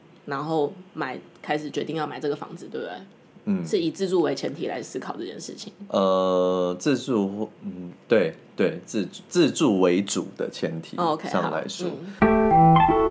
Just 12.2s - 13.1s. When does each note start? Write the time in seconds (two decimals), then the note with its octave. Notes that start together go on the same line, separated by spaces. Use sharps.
12.22 A3 G4 G6
12.51 E3 G5
12.76 A5 C6
12.89 E4 F#4 A4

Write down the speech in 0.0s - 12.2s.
然后买开始决定要买这个房子，对不对？嗯，是以自住为前提来思考这件事情。呃，自住，嗯，对对，自自住为主的前提上来说，